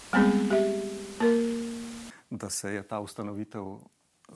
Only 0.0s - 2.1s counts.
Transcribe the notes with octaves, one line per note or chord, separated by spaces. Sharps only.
G3 G#3 B3 C4 G#4
G4 E5
A#3 A#4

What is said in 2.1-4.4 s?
da se je ta ustanovitev